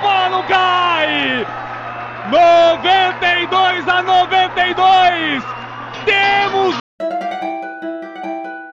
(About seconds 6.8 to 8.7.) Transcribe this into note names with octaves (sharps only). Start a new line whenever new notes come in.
E4 E5
F5
G4 F5
F#5
E4 G5
B4
E4
G4
F#5
E4 G5
B4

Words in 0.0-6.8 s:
bola não cai. 92 a 92. Temos